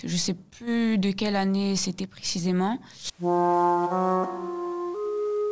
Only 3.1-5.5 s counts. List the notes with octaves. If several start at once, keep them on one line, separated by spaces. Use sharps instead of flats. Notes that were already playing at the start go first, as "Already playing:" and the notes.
F3
F#3
F4
G#4